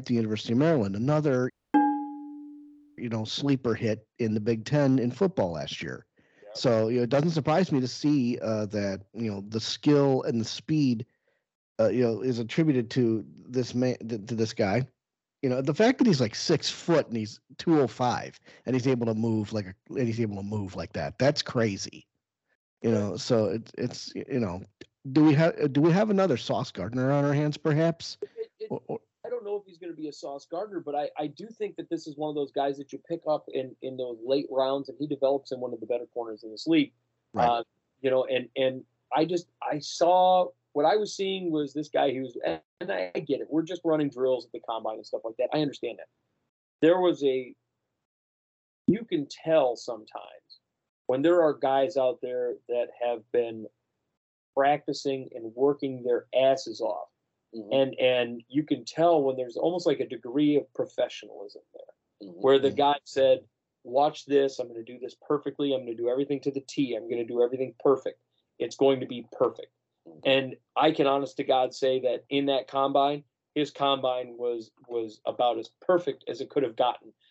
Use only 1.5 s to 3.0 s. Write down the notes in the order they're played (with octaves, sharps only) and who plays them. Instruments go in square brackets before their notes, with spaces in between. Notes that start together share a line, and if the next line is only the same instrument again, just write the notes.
[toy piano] D4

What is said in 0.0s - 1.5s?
the University of Maryland, another